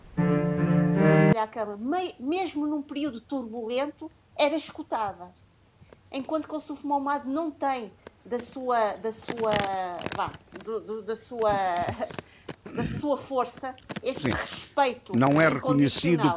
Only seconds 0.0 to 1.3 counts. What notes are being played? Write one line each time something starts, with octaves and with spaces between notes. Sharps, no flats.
D3 F3
D3 F3
D#3 G3